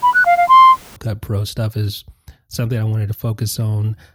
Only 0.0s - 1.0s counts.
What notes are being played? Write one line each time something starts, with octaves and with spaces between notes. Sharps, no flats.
B5
F#6
F5
F5
C6